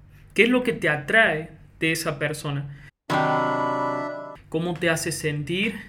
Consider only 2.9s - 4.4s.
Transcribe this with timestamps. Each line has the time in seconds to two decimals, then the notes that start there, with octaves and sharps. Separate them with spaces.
3.10 C3 D#3 F#3 D4 D#4 E5 B5